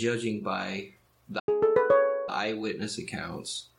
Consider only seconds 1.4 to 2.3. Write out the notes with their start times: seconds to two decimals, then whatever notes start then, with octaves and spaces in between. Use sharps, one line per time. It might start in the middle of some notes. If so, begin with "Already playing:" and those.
1.48 G#4
1.62 A4
1.76 B4
1.90 C#5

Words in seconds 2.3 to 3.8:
eyewitness accounts,